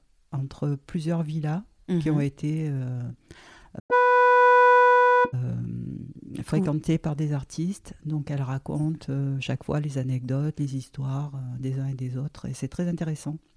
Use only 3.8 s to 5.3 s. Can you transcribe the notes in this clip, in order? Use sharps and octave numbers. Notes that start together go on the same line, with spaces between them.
B4